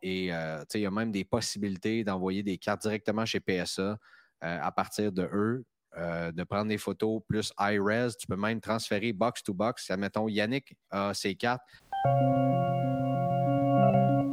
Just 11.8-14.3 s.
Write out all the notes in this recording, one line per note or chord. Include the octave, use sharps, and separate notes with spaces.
G5
C3 C#5 F5
C4
C3
F3
C3
C4
C3
F3
C3
C#4
C3
G3
E5
C3 C#5 F5
C#4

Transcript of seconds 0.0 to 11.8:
Et euh, il y a même des possibilités d'envoyer des cartes directement chez PSA. Euh, à partir de eux, euh, de prendre des photos plus high-res. Tu peux même transférer box to box. Admettons, Yannick a ses cartes,